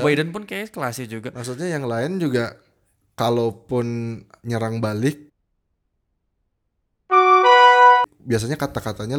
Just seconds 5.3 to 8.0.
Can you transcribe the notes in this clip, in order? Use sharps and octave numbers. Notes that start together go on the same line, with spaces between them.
F#4 D6
B4 F#5 B5